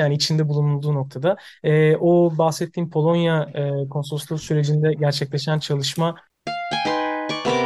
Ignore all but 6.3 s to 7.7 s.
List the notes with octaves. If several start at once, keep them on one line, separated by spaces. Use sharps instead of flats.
F5
G5 G#5
D#4 B4 C6
D5 C#6
C3 B3 A#4 D6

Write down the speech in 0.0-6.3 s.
Yani içinde bulunduğu noktada e, o bahsettiğim Polonya e, konsolosluğu sürecinde gerçekleşen çalışma